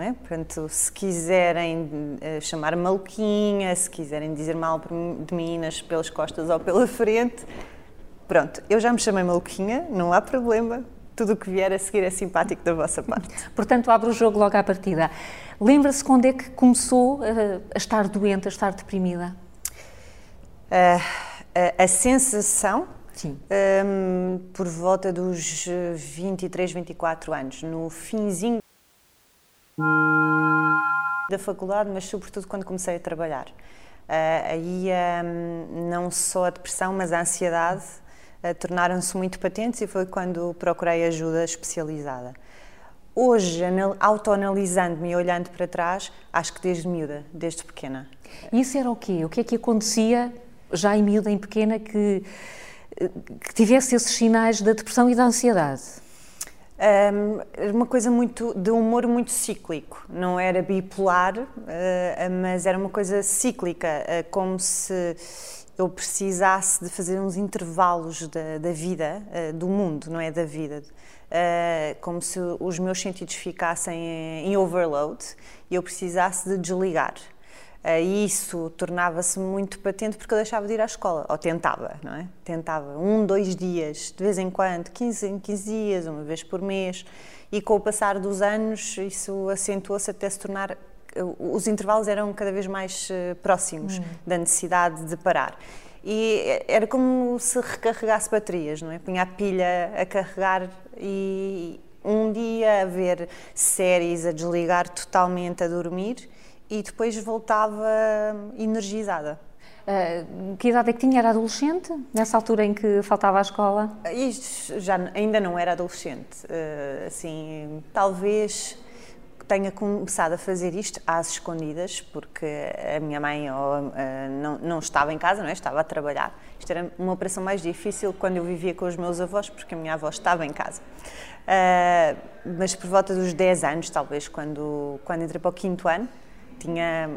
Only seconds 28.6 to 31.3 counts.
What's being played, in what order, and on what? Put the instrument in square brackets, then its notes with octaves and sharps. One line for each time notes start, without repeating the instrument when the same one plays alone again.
[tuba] D#3 [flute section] G#5 C6 F6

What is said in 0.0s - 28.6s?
é? Portanto, se quiserem eh, chamar maluquinha, se quiserem dizer mal de mim pelas costas ou pela frente, pronto, eu já me chamei maluquinha, não há problema, tudo o que vier a seguir é simpático da vossa parte. Portanto, abre o jogo logo à partida. Lembra-se quando é que começou a, a estar doente, a estar deprimida? Uh, a, a, sensação, Sim. Um, por volta dos 23, 24 anos, no finzinho